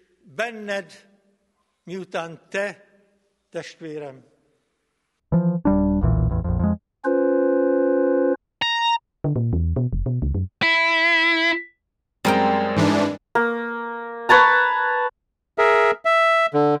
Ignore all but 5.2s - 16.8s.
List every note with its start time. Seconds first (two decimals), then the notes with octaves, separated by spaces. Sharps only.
5.32 E3 F3
5.65 D#1 G3 D4
6.01 E1 B1 A#2 E3
6.29 A1 E2
6.44 A#1 F2
6.59 F2 G#3
7.05 C#4 F4 B4 C5
8.62 A#5
9.24 D3
9.36 A#2
9.53 E2
9.76 B2
9.93 F1
10.06 B2
10.22 C#2
10.35 F#2
10.63 E4
12.25 F#2 G3 G#3 C4 A#4 G5
12.76 G#2 E3 D4
13.35 A#3
14.29 B4 C#5 A5 A#5
15.58 G#4 A#4 E5
16.05 E5
16.54 D3